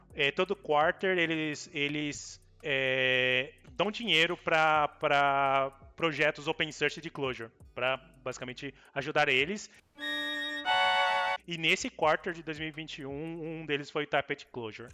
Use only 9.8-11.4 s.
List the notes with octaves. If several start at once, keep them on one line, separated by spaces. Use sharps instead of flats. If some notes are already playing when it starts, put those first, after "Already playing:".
D4 G#6 A#6
C#5 E5 F#5 A5 A#5